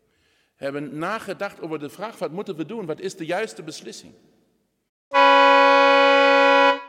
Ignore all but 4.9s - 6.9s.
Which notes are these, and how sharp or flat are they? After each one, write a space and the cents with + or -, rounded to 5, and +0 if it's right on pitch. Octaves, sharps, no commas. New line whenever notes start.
C#4 +0 B4 +0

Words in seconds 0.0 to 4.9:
hebben nagedacht over de vraag: wat moeten we doen? Wat is de juiste beslissing?